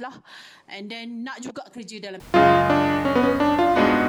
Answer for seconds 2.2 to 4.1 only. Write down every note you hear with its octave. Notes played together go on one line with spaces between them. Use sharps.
F#2 C#3 G#3 F4
D4
C#4
B3
C#4
D4
F4
G#2 G#3 B3 D4 F#4